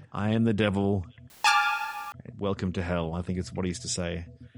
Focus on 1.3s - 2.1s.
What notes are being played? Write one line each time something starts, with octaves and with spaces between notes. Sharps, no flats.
G#5 A5 D6 F6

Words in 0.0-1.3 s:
I am the devil.